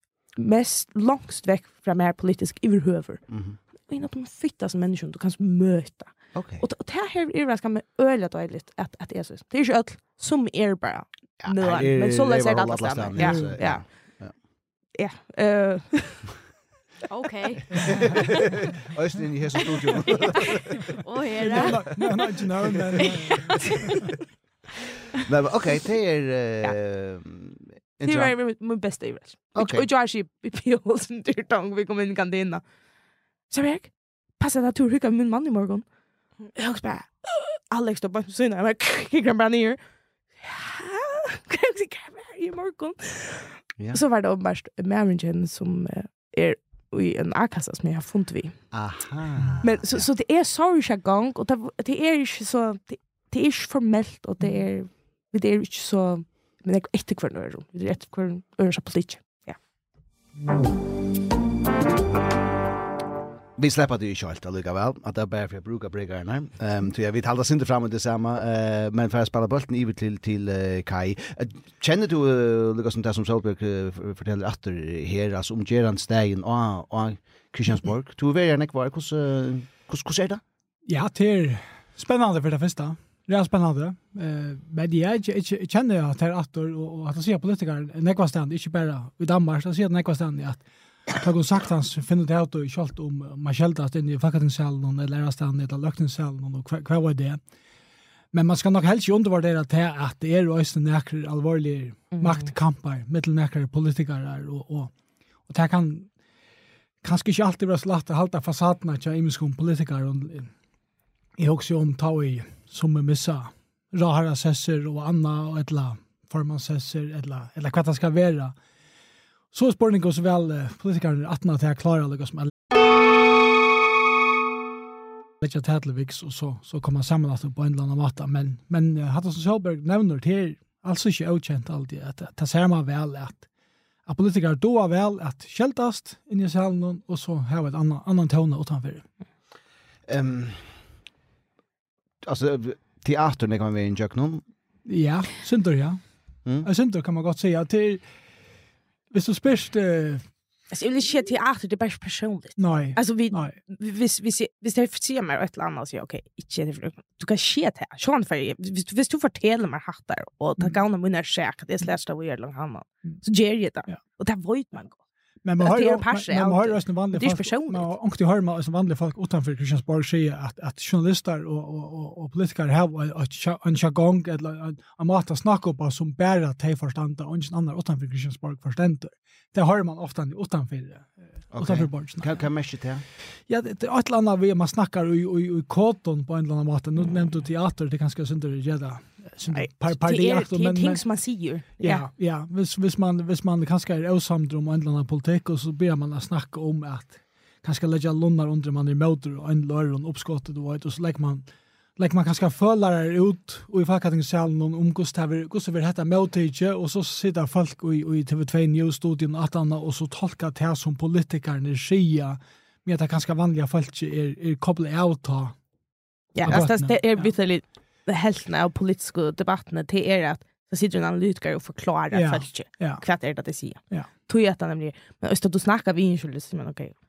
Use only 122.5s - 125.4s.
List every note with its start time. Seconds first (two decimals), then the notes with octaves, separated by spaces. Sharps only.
122.71 B3 A4 C#6 D#6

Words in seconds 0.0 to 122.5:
Mest langst vekk fra mer politisk iverhøver. Mm en av de fittaste människorna du kan möta. Okay. Och, och det här överraskar mig öjligt och öjligt att, att det är så. Det är ju öll som är bara ja, nöden. Men så läser jag alla ställen. Ja, ja. Ja. ja. Okej. Östen i hela studion. Och här. Nej, nej, nej, nej. Nej, okej, det är Det var min bästa i världen. Och jag är ju i Pjolsen dyrt tång, vi kom in i kantina. Så jag passar att tur hugga min man i morgon. Jag också bara, Alex då bara syna, jag bara, kan bara ner. Kan jag kan i morgon. Ja. Så var det uppenbart Marian som är i en a-kassa som jag har funnit vi. Aha. Men så, så det är sorgsja gång och det, det är inte så, det, det är inte formellt och det är, det är inte så, men det är etter hver nøyre, det er etter hver nøyre politik. Ja vi släpper det ju självt alltså väl att det är bara för att bruka bryggarna. Ehm um, så jag vet hålla sig inte fram det samma eh men för att spela bollen i till till uh, Kai. Känner du uh, Lucas som där som Solberg uh, fortäller att här alltså om Gerard Stein och och Christiansborg. Du vill gärna kvar hur hur hur är det? Ja, det är spännande för det första. Det är spännande. Eh men jag jag känner att det är attor och att se politiker nästa stand inte bara i Danmark så ser nästa stand att har sagt hans finner det ut och kjallt om man kjältast inne i fackatingsalen eller lärarstaden eller lökningssalen och kvar var det? Men man ska nog helst ju undervärdera till att det är östen näkrar allvarliga mm. maktkampar mellan näkrar politiker och och och det kan kanske inte alltid vara slatt att hålla fasaderna till imenskom politiker och i också om ta i som är missa rahara sesser och anna och etla formansesser etla, eller kvatta det ska vara. Så er spørningen så vel eh, politikerne er 18 til jeg klarer alle som er